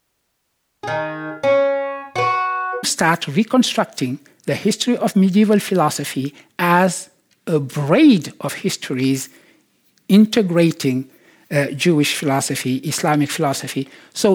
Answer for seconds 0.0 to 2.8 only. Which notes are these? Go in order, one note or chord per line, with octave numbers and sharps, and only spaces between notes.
D#3 G#4
C#4
F#4 B4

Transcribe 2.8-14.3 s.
start reconstructing the history of medieval philosophy as a braid of histories integrating uh, Jewish philosophy, Islamic philosophy. So,